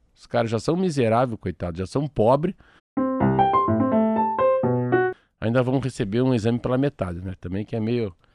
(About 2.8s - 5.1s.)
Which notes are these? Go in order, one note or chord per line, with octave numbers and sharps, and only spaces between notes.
C4
C2
G5
C6
A2
C4
A3
A5
C5
B2
F#4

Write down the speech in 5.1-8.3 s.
ainda vão receber um exame pela metade, né? Também que é meio.